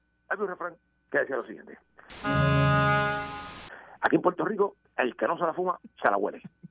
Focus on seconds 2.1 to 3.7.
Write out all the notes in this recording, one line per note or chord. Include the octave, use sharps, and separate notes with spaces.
E2 C#3 F#3 G#3 C#4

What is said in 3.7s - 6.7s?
Aquí en Puerto Rico, el que no se la fuma, se la huele.